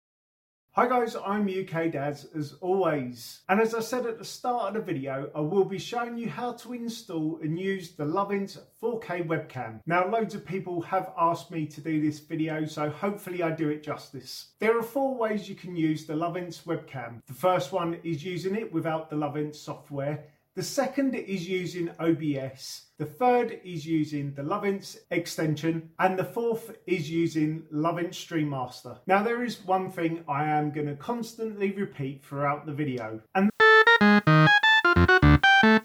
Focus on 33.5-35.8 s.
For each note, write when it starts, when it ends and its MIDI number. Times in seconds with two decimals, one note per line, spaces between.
33.60 33.82 69
33.87 33.96 70
34.01 34.19 56
34.27 34.47 51
34.47 34.58 80
34.63 34.79 81
34.85 34.93 65
34.96 35.05 41
35.08 35.17 66
35.22 35.35 38
35.44 35.61 79
35.63 35.77 57